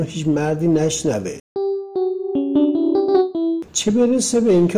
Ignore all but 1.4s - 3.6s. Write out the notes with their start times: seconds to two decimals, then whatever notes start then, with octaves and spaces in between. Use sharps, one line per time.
1.56 G4
1.96 F#4
2.35 C#4
2.55 D4
2.75 E4
2.95 G4
3.08 G4
3.15 F#4
3.35 E4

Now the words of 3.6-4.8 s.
چه برسه به اینکه